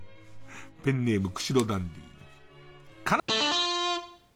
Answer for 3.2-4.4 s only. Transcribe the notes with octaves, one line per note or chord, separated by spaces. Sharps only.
A3
D4
F4